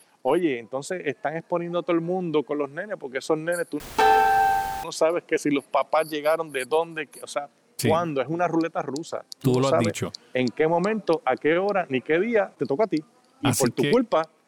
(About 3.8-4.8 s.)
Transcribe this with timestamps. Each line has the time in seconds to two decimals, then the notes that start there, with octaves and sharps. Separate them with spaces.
3.98 A4 G5 A5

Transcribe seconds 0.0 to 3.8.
Oye, entonces están exponiendo a todo el mundo con los nenes, porque esos nenes tú